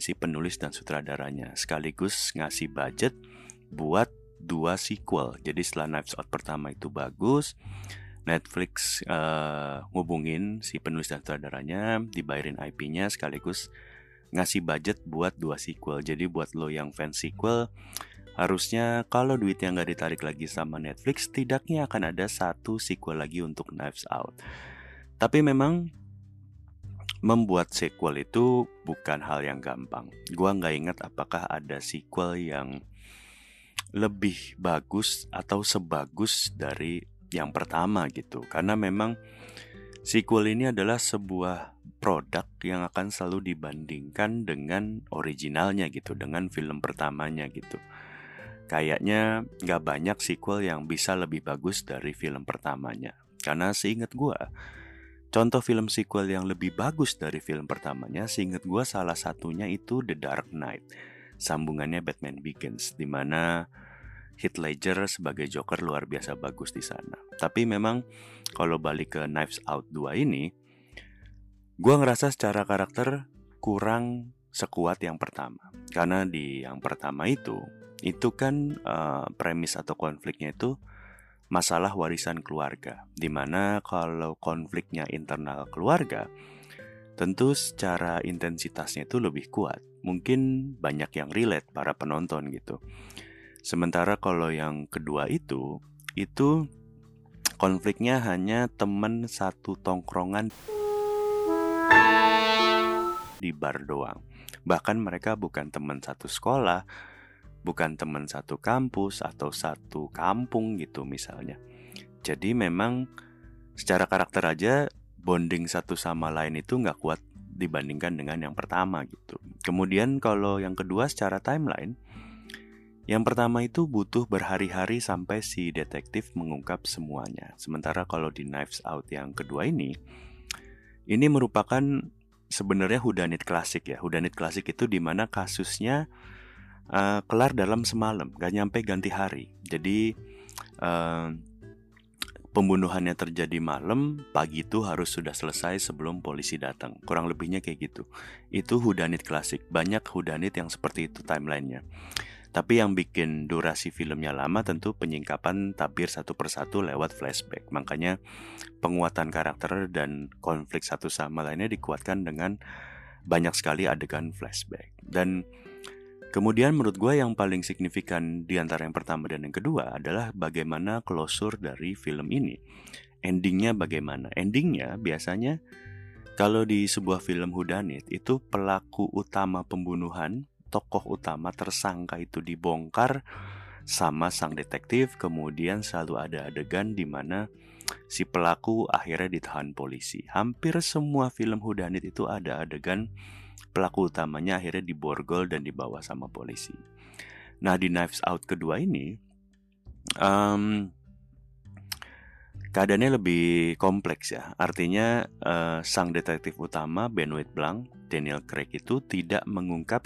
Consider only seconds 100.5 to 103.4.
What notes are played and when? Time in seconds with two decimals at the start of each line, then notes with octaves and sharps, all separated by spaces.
100.69 G#4
101.45 E4
101.91 A3 A#3 A5 A6
102.59 F4 E6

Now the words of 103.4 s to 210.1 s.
di bar doang. Bahkan mereka bukan teman satu sekolah, bukan teman satu kampus atau satu kampung gitu misalnya. Jadi memang secara karakter aja bonding satu sama lain itu nggak kuat dibandingkan dengan yang pertama gitu. Kemudian kalau yang kedua secara timeline, yang pertama itu butuh berhari-hari sampai si detektif mengungkap semuanya. Sementara kalau di Knives Out yang kedua ini, ini merupakan sebenarnya hudanit klasik ya. Hudanit klasik itu di mana kasusnya uh, kelar dalam semalam, gak nyampe ganti hari. Jadi uh, pembunuhannya terjadi malam, pagi itu harus sudah selesai sebelum polisi datang. Kurang lebihnya kayak gitu. Itu hudanit klasik. Banyak hudanit yang seperti itu timelinenya. Tapi yang bikin durasi filmnya lama tentu penyingkapan tabir satu persatu lewat flashback. Makanya penguatan karakter dan konflik satu sama lainnya dikuatkan dengan banyak sekali adegan flashback. Dan kemudian menurut gue yang paling signifikan di antara yang pertama dan yang kedua adalah bagaimana closure dari film ini. Endingnya bagaimana? Endingnya biasanya kalau di sebuah film Hudanit itu pelaku utama pembunuhan tokoh utama tersangka itu dibongkar sama sang detektif, kemudian selalu ada adegan di mana si pelaku akhirnya ditahan polisi. Hampir semua film Hudanit itu ada adegan pelaku utamanya akhirnya diborgol dan dibawa sama polisi. Nah di Knives Out kedua ini, um, keadaannya lebih kompleks ya. Artinya uh, sang detektif utama Benoit Blanc Daniel Craig itu tidak mengungkap